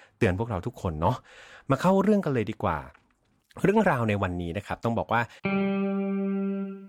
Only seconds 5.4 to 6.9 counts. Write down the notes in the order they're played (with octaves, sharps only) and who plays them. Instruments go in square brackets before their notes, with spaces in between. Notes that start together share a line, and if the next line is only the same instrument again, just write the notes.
[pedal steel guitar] G3